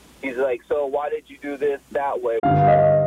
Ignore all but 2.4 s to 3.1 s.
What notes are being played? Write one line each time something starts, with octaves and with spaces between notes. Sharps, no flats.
G2 D3 G3 F5
D#5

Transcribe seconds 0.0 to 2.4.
he's like, so why did you do this that way?